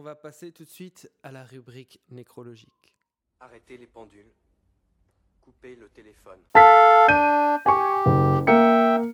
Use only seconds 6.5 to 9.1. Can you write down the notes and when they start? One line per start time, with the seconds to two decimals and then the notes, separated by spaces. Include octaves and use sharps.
6.55 A4 F5 A5 B6
7.08 D4 G6 D#7
7.66 G4 G#5 C#6
8.06 F#1
8.47 A#3 E5 G5 C#7